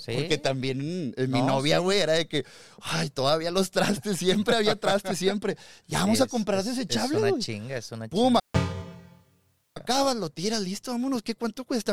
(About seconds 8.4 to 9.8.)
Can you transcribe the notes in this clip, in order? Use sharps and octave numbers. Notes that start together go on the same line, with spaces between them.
F#2 C3 F3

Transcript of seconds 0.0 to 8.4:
Sí. Porque también eh, mi No, novia, sí. güey, era de que, ay, todavía los trastes, siempre había trastes, siempre. Ya vamos Sí, a comprar es- desechable, Es una chinga, es una Pum, chinga.